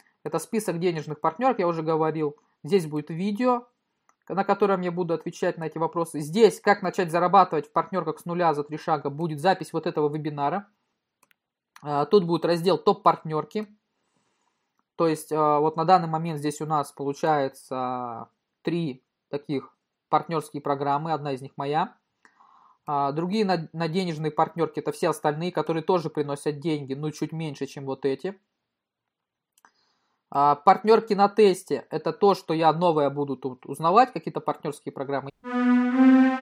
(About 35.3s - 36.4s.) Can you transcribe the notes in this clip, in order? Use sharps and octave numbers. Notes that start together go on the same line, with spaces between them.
B3
C4